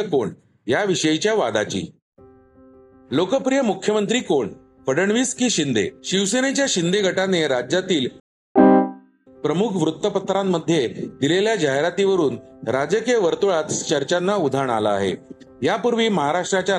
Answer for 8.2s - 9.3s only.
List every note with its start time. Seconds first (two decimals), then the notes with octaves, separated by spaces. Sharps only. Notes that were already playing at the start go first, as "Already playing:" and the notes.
8.55 G3 C4 D#4 G4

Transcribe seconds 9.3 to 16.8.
प्रमुख वृत्तपत्रांमध्ये दिलेल्या जाहिरातीवरून राजकीय वर्तुळात चर्चांना उधाण आलं आहे. यापूर्वी महाराष्ट्राच्या